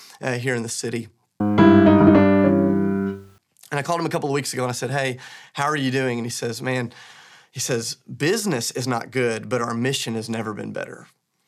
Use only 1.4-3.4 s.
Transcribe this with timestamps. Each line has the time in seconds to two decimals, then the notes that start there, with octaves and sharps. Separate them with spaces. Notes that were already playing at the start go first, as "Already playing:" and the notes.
Already playing: G#2
1.58 G2 E4
1.86 D#4
2.01 G2
2.07 D#4
2.15 D4
2.44 E3 C#4